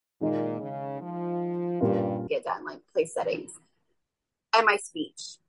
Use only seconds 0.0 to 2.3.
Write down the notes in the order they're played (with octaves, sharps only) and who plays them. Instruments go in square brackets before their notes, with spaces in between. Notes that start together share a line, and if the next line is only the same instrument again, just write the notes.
[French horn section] A#2 [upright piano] D#3 G#3 D#4
[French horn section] C#3
F3
[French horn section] G2 [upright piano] A#2 G3 C#4 F4 A#4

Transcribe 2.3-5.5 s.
get done, like place settings and my speech.